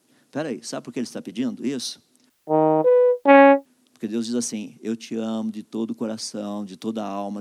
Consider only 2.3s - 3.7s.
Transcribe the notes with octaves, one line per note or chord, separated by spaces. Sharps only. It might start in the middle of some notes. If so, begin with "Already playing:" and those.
D#3
B4
C#4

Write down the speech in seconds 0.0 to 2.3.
Peraí, sabe por que Ele está pedindo isso?